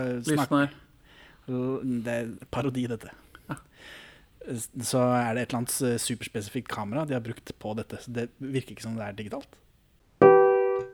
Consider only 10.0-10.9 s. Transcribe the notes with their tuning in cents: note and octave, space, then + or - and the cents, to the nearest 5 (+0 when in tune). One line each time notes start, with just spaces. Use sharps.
G4 -25 B4 -15